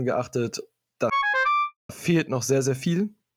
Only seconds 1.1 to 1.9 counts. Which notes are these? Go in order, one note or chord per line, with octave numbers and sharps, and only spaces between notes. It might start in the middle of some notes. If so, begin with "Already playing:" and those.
C#6
G#5
C5
D6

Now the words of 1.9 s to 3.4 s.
fehlt noch sehr, sehr viel,